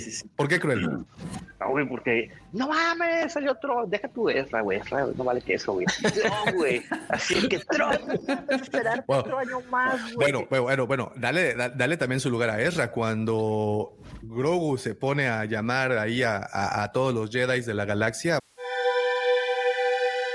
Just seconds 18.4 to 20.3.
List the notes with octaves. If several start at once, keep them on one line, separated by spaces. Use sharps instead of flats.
B4 G5 A6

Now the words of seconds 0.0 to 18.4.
sí, sí. ¿Por qué cruel? No, güey, porque no mames, salió Tron. Deja tu Ezra, güey. Ezra no vale que eso, güey. No, güey. Así que Tron, esperar Wow. cuatro años más, güey. Bueno, bueno, bueno, dale, da- dale también su lugar a Ezra cuando Grogu se pone a llamar ahí a, a- a todos los Jedi de la galaxia.